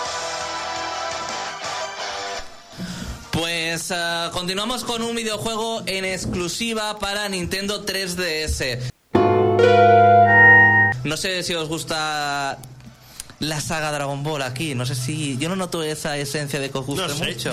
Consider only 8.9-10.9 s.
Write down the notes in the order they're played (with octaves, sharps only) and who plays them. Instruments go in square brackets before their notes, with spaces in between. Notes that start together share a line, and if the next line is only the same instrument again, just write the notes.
[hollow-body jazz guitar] G#2 F4 F#4 [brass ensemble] B2 A4
[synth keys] A#4 B4 [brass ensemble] F5
[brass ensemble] E2 G5 [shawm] A#5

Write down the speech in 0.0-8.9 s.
Pues ah, continuamos con un videojuego en exclusiva para Nintendo 3DS.